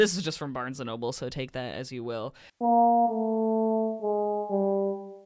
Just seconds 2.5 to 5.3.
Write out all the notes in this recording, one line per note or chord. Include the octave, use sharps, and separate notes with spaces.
A#3
A3
G#3
G3